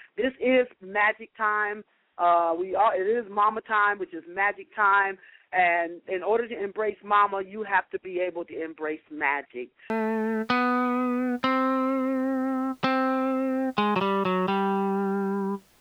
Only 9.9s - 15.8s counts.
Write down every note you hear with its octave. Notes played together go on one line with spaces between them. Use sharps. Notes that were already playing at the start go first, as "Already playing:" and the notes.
Already playing: A3
B3
C4
C4
G#3
F#3
G3
F#3
G3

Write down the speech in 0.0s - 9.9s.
this is magic time. Uh we are it is mama time which is magic time. And in order to embrace mama you have to be able to embrace magic.